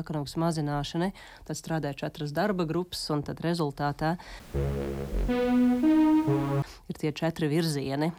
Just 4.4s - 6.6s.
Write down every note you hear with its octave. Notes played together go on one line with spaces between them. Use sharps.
C#2
F#1
B3
D#4
C#3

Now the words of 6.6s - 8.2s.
ir tie četri virzieni.